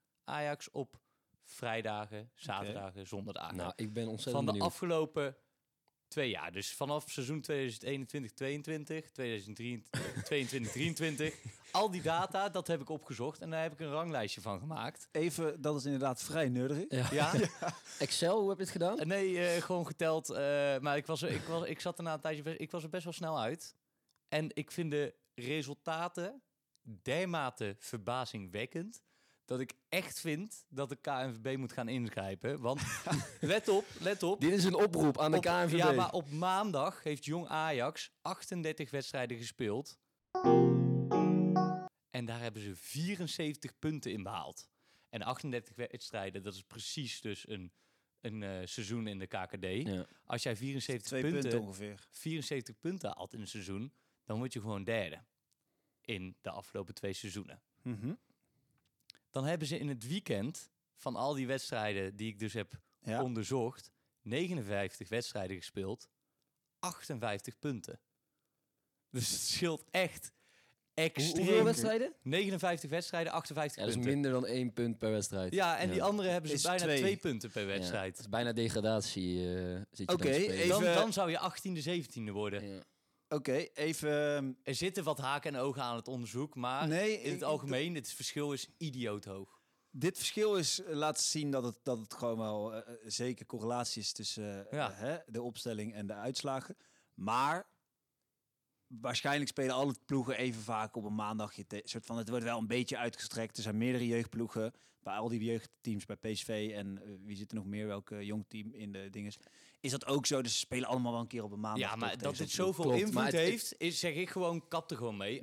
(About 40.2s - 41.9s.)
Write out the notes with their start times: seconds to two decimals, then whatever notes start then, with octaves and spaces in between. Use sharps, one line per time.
40.35 F#4
40.44 C3 F3 A#3 F4 G4
41.11 D#3 F#3 A#3 F#4 G#4
41.56 F#4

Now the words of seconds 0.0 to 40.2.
Ajax op vrijdagen, zaterdagen, zondagen. Nou, ik ben ontzettend van de benieuwd. afgelopen twee jaar. Dus vanaf seizoen 2021-22, 2022-23. al die data, dat heb ik opgezocht. En daar heb ik een ranglijstje van gemaakt. Even, dat is inderdaad vrij nerdig. Ja. Ja, Excel, hoe heb je het gedaan? Eh, Nee, eh, gewoon geteld. eh, maar ik, was er, ik, was, ik zat er na een tijdje ik was er best wel snel uit. En ik vind de resultaten dermate verbazingwekkend... dat ik echt vind dat de KNVB moet gaan ingrijpen. Want let op, let op. Dit is een oproep aan de Op- KNVB. Ja, maar op maandag heeft Jong Ajax 38 wedstrijden gespeeld.